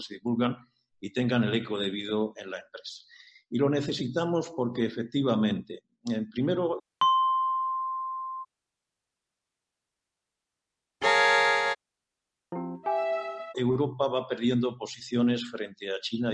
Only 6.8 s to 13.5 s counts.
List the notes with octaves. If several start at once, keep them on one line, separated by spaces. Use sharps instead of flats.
C6
G#4 A#4 C#5 F5 A5
F3 C4 E4 G4
G4 E5 G#5